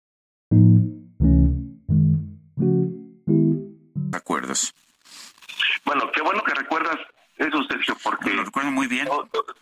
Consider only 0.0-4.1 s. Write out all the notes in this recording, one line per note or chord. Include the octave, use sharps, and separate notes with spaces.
A2 F3 A#3 D#4
C#2 C3 E3 A3 C#4
F#2 D#3 G#3
C#3 F3 A3 C#4 F#4
D#3 G#3 B3 E4 G4
D3 F#3